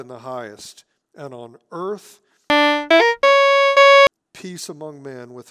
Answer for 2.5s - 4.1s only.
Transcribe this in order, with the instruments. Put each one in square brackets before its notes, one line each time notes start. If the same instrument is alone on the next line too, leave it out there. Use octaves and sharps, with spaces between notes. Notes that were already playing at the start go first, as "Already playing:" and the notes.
Already playing: [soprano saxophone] D4
E4
A#4
C#5
C#5